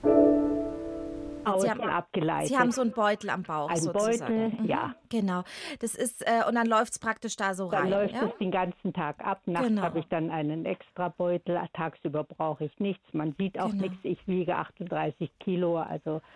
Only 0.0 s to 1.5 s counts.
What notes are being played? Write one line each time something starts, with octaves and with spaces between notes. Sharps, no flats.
D4 E4 A4 B4 D5 E5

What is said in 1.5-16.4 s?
Nach außen Sie haben, abgeleitet. Sie haben so einen Beutel am Bauch ein sozusagen. Beutel, mhm. ja. Genau. Das ist äh, und dann läuft es praktisch da so dann rein. Dann läuft ja? es den ganzen Tag ab. Nachts Genau. habe ich dann einen extra Beutel. Tagsüber brauche ich nichts. Man sieht auch Genau. nichts. Ich wiege 38 Kilo, also